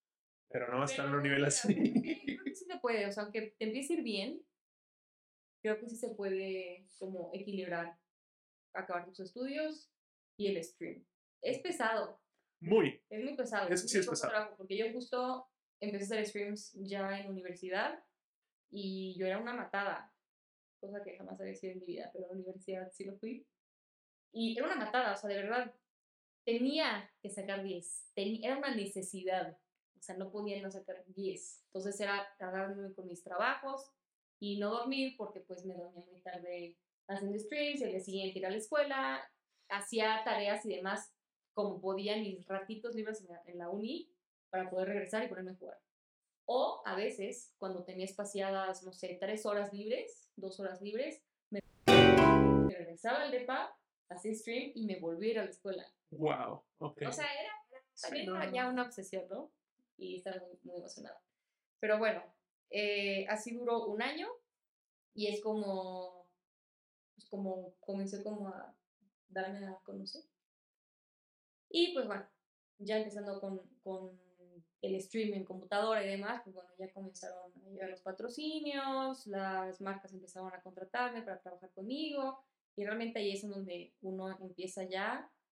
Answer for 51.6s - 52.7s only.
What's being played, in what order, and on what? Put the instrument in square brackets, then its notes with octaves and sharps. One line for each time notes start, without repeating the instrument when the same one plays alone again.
[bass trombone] F#1 [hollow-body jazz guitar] A#2 F#3 [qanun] G4 B4 F#5
[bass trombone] C#2 [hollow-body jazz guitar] E4 C6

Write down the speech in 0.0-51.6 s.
Pero no va a estar en un nivel así. Creo que sí se puede, o sea, aunque te empiece a ir bien, creo que sí se puede como equilibrar, acabar tus estudios y el stream. Es pesado, Muy. es muy pesado. Eso sí es pesado. trabajo, porque yo justo empecé a hacer streams ya en universidad y yo era una matada, cosa que jamás había sido en mi vida, pero en la universidad sí lo fui. Y era una matada, o sea, de verdad, tenía que sacar 10, teni- era una necesidad, o sea, no podía no sacar 10. Entonces era cargarme con mis trabajos y no dormir porque pues me dormía muy tarde haciendo streams, el día siguiente ir a la escuela, hacía tareas y demás como podía, mis ratitos libres en la, en la uni para poder regresar y ponerme a jugar. O a veces, cuando tenía espaciadas, no sé, tres horas libres, dos horas libres, me